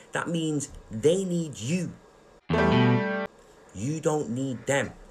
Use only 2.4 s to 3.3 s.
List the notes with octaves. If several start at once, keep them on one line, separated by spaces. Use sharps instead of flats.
E2 A3
G3
B2